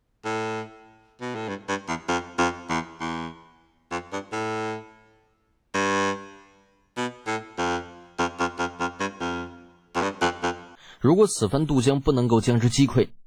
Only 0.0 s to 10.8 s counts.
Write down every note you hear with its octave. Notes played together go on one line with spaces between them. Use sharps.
A2
B2
A2
G2
G2
E2
F2
F2
E2
E2
F2
G2
A2
G2
B2
A2
F2
F2
F2
F2
F2
G2
F2
F2
G2
F2
F2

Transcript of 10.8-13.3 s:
如果此番渡江不能够将之击溃，